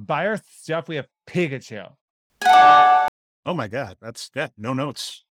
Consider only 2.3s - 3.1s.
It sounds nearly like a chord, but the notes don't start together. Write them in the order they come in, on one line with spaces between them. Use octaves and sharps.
G#5 F#5 A4 D5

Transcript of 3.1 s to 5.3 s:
Oh my God. That's yeah, no notes.